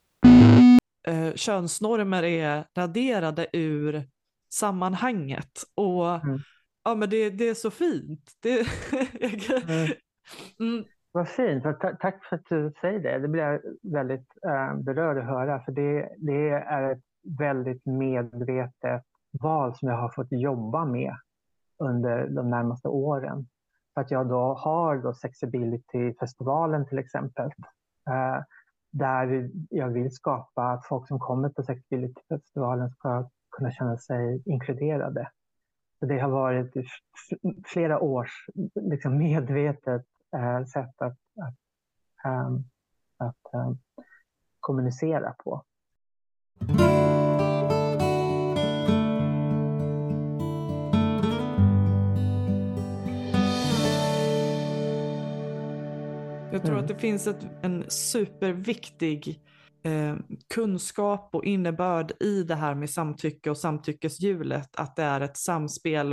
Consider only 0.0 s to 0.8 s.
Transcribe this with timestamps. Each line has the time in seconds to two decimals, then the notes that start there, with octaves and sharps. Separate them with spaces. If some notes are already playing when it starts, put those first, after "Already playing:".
0.24 A1 B3
0.40 A2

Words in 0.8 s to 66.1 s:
eh, könsnormer är raderade ur sammanhanget. Och mm. ja, men det, det är så fint. Det, mm. mm. Vad fint. Tack för att du säger det. Det blir jag väldigt äh, berörd att höra. För det, det är ett väldigt medvetet val som jag har fått jobba med under de närmaste åren. För att jag då har då Sexability-festivalen till exempel. Eh, där jag vill skapa att folk som kommer på Sexability-festivalen ska kunna känna sig inkluderade. Så det har varit flera års liksom medvetet eh, sätt att, att, um, att um, kommunicera på. Jag tror mm. att det finns ett, en superviktig eh, kunskap och innebörd i det här med samtycke och samtyckeshjulet, att det är ett samspel